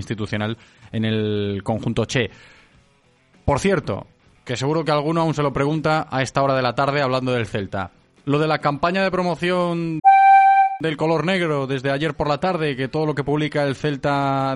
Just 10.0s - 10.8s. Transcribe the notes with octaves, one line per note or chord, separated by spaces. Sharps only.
G5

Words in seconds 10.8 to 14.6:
del color negro desde ayer por la tarde, que todo lo que publica el Celta